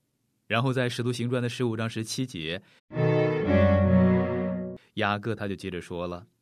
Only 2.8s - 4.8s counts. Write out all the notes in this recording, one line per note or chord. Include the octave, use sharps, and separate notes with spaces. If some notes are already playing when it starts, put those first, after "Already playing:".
B2 D#3 A4
F#2 G3 G#3 C#4 D4 F#4
B2 F#3 A#3